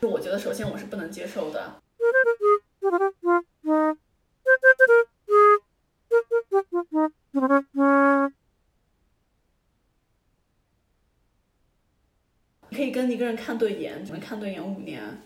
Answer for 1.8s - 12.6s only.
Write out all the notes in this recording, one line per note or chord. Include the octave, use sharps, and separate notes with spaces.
A#4
C5
A#4
G#4
G4
F4
G4
F4
D#4
C5
C5
C5
A#4
G#4
A#4
A#4
G4
F4
D#4
C#4
C4
C#4
C#4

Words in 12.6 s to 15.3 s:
你可以跟一个人看对眼，只能看对眼五年，